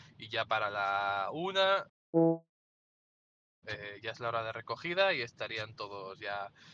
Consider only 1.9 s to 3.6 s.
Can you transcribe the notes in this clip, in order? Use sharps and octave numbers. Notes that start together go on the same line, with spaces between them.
E3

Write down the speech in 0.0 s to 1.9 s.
Y ya para la una